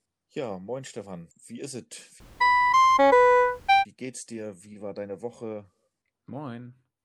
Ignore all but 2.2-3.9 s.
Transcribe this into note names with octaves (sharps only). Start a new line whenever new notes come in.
B5
C6
C#4
B4
G5